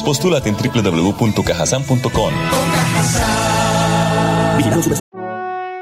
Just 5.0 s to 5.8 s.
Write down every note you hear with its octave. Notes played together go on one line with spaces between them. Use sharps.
A2 F#3 A3 F#4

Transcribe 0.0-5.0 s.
Postúlate en www.cajazán.com.